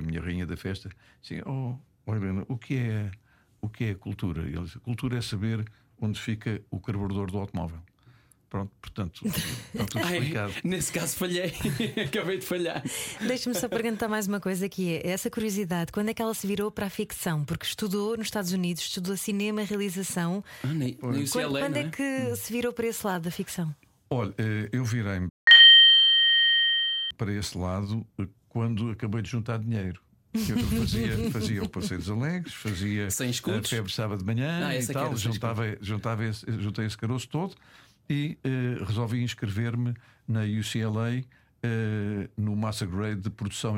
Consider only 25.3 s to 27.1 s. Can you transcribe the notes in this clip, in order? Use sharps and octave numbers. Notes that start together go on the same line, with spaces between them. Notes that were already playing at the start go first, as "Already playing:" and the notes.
A#6 G7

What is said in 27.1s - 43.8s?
para esse lado eh, quando acabei de juntar dinheiro. Eu fazia, fazia o Passeio dos Alegres, fazia Sem a febre sábado de manhã ah, e tal, juntava, juntava esse, juntei esse caroço todo e uh, resolvi inscrever-me na UCLA uh, eh, no Master Grade de Produção